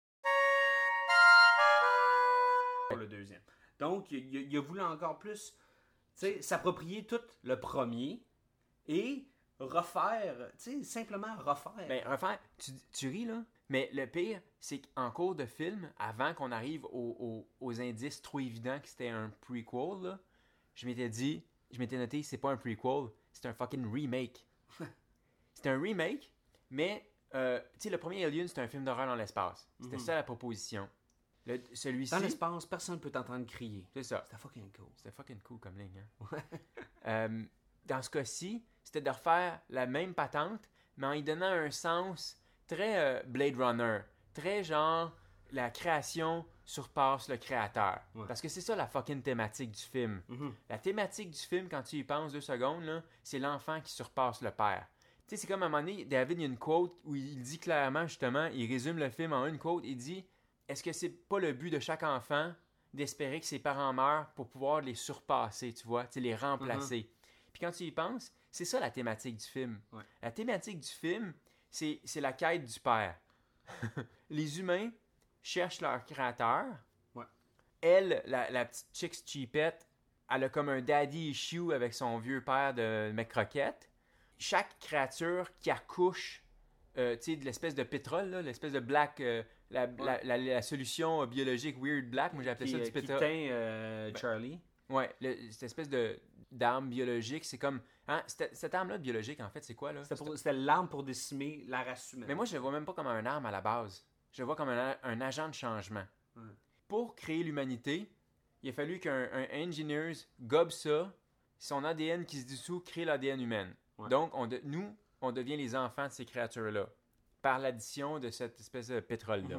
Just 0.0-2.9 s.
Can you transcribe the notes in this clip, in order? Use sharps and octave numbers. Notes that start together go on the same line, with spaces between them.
C#5 A#5
F5 A#5 C6 F6
D5 G#5
B4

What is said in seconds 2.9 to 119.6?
pour le deuxième. Donc, il, a voulu encore plus s'approprier tout le premier et refaire, tu sais, simplement refaire. Ben, refaire, tu, tu ris là, mais le pire, c'est qu'en cours de film, avant qu'on arrive aux, aux- aux indices trop évidents que c'était un prequel, là, je m'étais dit, je m'étais noté, c'est pas un prequel, c'est un fucking remake. c'est un remake, mais, euh, tu sais, le premier Alien, c'était un film d'horreur dans l'espace. C'était ça la proposition. Le- Celui-ci, Dans l'espace, personne ne peut t'entendre crier. c'est ça. C'était fucking cool. C'était fucking cool comme ligne. Hein? Euh, dans ce cas-ci, c'était de refaire la même patente, mais en y donnant un sens très euh, Blade Runner, très genre la création surpasse le créateur. Ouais. Parce que c'est ça la fucking thématique du film. La thématique du film, quand tu y penses deux secondes, c'est l'enfant qui surpasse le père. Tu sais, c'est comme à un moment donné, David, il y a une quote où il dit clairement, justement, il résume le film en une quote, il dit Est-ce que c'est pas le but de chaque enfant d'espérer que ses parents meurent pour pouvoir les surpasser, tu vois, tu sais, les remplacer? Puis quand tu y penses, c'est ça la thématique du film. Ouais. La thématique du film, c'est la quête du père. les humains cherchent leur créateur. Ouais. Elle, la, la petite chick cheapette, elle a comme un daddy issue avec son vieux père de McCroquette. Chaque créature qui accouche, euh, tu sais, de l'espèce de pétrole, l'espèce de black, euh, la, la- la- la solution biologique weird black, moi j'appelais ça euh, du qui pétrole. teint euh, Charlie. Ouais, le- cette espèce de d'arme biologique, c'est comme. Hein, cette, cette arme-là biologique, en fait, c'est quoi, là? C'était l'arme pour décimer la race humaine. Mais moi, je le vois même pas comme un arme à la base. Je le vois comme un, un agent de changement. Pour créer l'humanité, il a fallu qu'un un engineer gobe ça, son ADN qui se dissout crée l'ADN humaine. Ouais. Donc, on de- nous, on devient les enfants de ces créatures-là, par l'addition de cette espèce de pétrole-là.